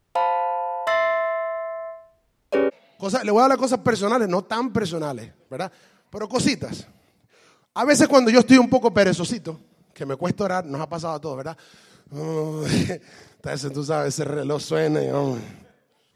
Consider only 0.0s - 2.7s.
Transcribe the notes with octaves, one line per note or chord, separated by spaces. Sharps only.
C5 F5 A5 B5
E5 C6 E6 A6 C7
C#4 G4 G#4 B4 C#5 D5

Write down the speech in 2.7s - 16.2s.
Le voy a hablar cosas personales, no tan personales, ¿verdad? Pero cositas. A veces cuando yo estoy un poco perezosito, que me cuesta orar, nos ha pasado a todos, ¿verdad? entonces tú sabes, ese reloj suena y...